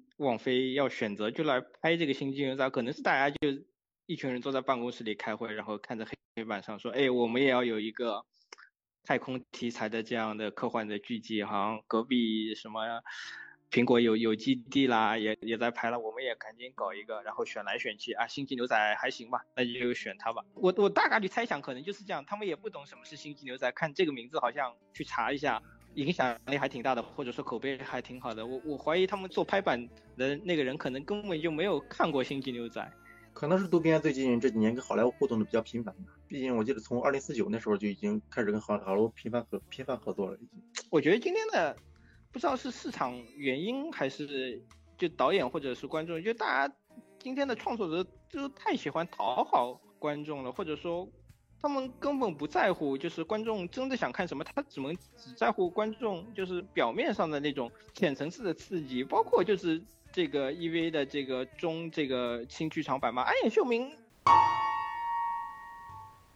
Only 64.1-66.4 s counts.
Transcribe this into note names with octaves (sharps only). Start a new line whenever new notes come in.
A5 A#5 C#6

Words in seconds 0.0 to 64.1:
网飞要选择就来拍这个《星际牛仔》，可能是大家就一群人坐在办公室里开会，然后看着黑板上说：“哎，我们也要有一个太空题材的这样的科幻的剧集，好像隔壁什么苹果有有基地啦，也也在拍了，我们也赶紧搞一个。”然后选来选去啊，《星际牛仔》还行吧，那就选它吧。我我大概率猜想，可能就是这样，他们也不懂什么是《星际牛仔》，看这个名字好像去查一下。影响力还挺大的，或者说口碑还挺好的。我我怀疑他们做拍板的那个人可能根本就没有看过《星际牛仔》，可能是渡边最近这几年跟好莱坞互动的比较频繁吧。毕竟我记得从二零四九那时候就已经开始跟好好莱坞频繁合频繁合作了。已经，我觉得今天的不知道是市场原因还是就导演或者是观众，就大家今天的创作者就太喜欢讨好观众了，或者说。他们根本不在乎，就是观众真的想看什么，他只能只在乎观众就是表面上的那种浅层次的刺激，包括就是这个 EV 的这个中这个新剧场版嘛，安野秀明